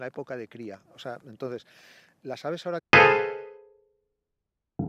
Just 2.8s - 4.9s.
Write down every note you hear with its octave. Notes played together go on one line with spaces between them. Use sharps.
G#4 A4 B4 C5 D#5 F5